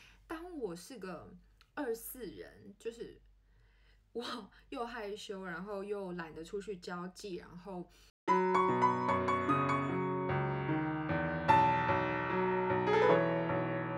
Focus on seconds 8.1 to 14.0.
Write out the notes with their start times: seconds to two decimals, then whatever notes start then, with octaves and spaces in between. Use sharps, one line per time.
8.28 F#3 B5
8.55 C#6
8.68 B2
8.82 B5
9.08 F#2 C#6
9.28 C#6
9.48 C#3 D#6
9.69 C#6
9.89 F#3
10.29 C#2
10.68 D#3
11.09 E2
11.48 B1 A5
11.88 B1
12.30 F#3
12.70 B1
12.87 G#4
12.93 A4
13.02 B4
13.09 E3 C#5
13.49 B1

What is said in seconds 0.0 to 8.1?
当我是个二四人，就是我又害羞，然后又懒得出去交际，然后